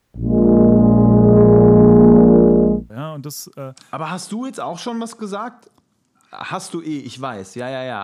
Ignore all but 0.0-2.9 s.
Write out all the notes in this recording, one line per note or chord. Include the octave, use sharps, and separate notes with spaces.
A#1 A#2 G#3